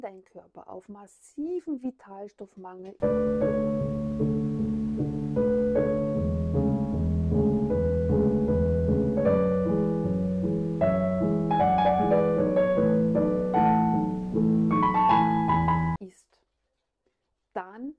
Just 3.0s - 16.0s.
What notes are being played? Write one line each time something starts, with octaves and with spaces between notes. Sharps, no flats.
D2 B4 D5
D3 A3 C#5
D2
D3 A3
D2
D3 A3
D2 B4
D3 A3 C#5
E1
D2 C#3 G#3
E1
D2 C#3 G#3
E1 B4
D2 C#3 G#3
E1 B4
D2 C#3 G#3
C#5
F#2 B4 D5
E3 G#3
F#2
E3 G#3
F#2 C#5 E5
E3 G#3
G#5
F#2 D5 F#5
G#5
D5 F#5
E3 G#3
B4 D5
B1 C#5
C#5
A2 E3 A3 B4
B1 B4 D5
A2 E3 A3 F#5 A5
B1
A2 E3 A3
B1 C#6
B5
A5 C#6
A2 E3 A3 G#5 B5
E2 G#5 B5
G#5 B5